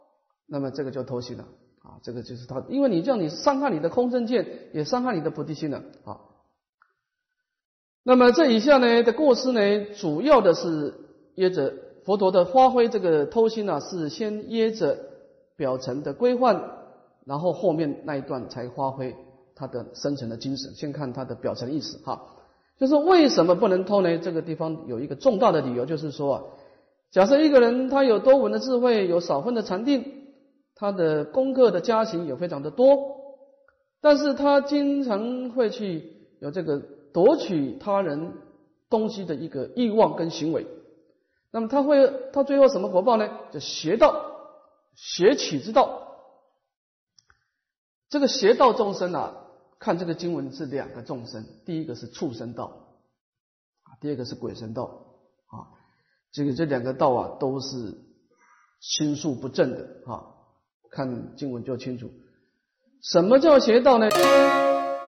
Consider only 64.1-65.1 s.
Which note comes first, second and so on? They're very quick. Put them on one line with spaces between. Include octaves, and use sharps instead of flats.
D#5 F4 C#5 C#4